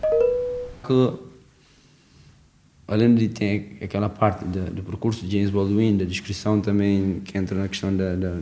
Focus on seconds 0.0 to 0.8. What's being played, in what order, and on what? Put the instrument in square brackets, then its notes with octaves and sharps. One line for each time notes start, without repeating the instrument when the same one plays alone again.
[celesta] D#5
A#4
B4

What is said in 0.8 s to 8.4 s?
que, além de ter aquela parte do percurso de James Baldwin, da descrição também que entra na questão da, da,